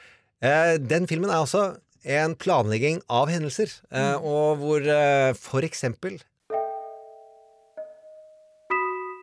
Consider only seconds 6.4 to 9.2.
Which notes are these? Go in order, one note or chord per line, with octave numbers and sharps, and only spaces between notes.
A4 D#5 E5 G5
D#5
F#4 B5 D#6 B6 E7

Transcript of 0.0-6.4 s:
Eh, den filmen er altså en planlegging av hendelser, mm. og hvor eh, for eksempel